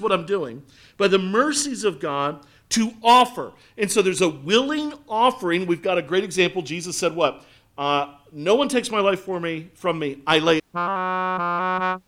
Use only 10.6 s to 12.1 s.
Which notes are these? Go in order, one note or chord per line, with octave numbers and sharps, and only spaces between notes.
F3
G3
F#3
F3
F#3
F#3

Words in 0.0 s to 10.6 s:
what I'm doing, by the mercies of God to offer. And so there's a willing offering. We've got a great example. Jesus said, What? Uh, no one takes my life for me from me. I lay